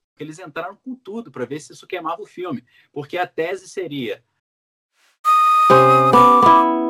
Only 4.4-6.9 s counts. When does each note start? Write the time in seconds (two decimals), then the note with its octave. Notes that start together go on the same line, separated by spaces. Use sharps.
5.25 D#6
5.70 C3 C#4 C5
6.13 B3 D6
6.42 B3 E4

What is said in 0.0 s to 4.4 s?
eles entraram com tudo para ver se isso queimava o filme. Porque a tese seria: